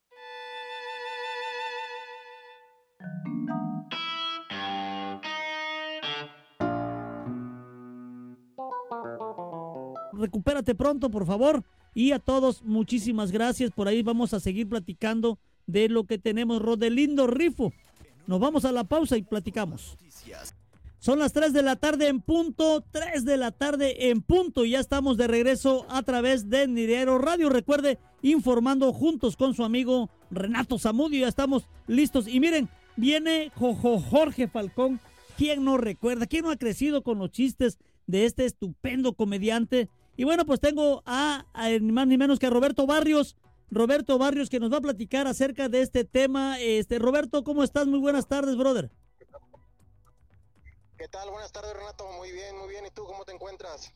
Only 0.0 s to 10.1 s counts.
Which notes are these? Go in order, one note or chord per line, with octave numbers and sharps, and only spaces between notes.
B4 A5
D#3 F3 F#3
A#3 B3 C#4 D4
E3 G#3 E5 F#5 A#5 D#6
E4
G2
D#4
D3
A#1 D4 F4
B2
C4
B4
A#3
A#2
A3
F3
E3
C3
E5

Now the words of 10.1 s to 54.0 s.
Recupérate pronto, por favor. Y a todos, muchísimas gracias. Por ahí vamos a seguir platicando de lo que tenemos. Rodelindo Rifo. Nos vamos a la pausa y platicamos. Son las 3 de la tarde en punto, 3 de la tarde en punto. Y ya estamos de regreso a través de Nidero Radio. Recuerde, informando juntos con su amigo Renato Zamudio. Ya estamos listos. Y miren, viene Jojo Jorge Falcón. ¿Quién no recuerda? ¿Quién no ha crecido con los chistes de este estupendo comediante? Y bueno, pues tengo a, a ni más ni menos que a Roberto Barrios. Roberto Barrios que nos va a platicar acerca de este tema. Este, Roberto, ¿cómo estás? Muy buenas tardes, brother. ¿Qué tal? Buenas tardes, Renato. Muy bien, muy bien. ¿Y tú cómo te encuentras?